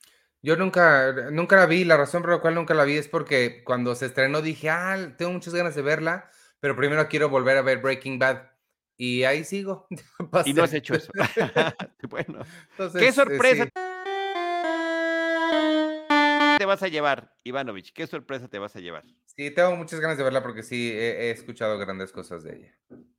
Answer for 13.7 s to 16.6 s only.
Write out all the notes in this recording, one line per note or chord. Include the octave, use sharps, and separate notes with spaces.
F#4
G4
F4
E4
D#4
D4
D4